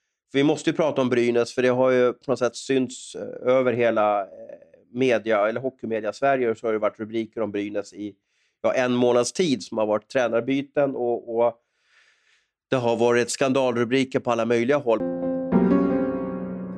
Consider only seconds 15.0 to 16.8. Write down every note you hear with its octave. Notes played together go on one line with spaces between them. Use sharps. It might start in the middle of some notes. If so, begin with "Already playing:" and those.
Already playing: A#1 F3 C4
C4
B1 B2 G3 A#3 C4
C#4
C4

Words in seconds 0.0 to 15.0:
För vi måste ju prata om Brynäs, för det har ju på något sätt synts över hela media, eller hockeymedia-Sverige så har det varit rubriker om Brynäs i ja, en månads tid som har varit tränarbyten och, och det har varit skandalrubriker på alla möjliga håll.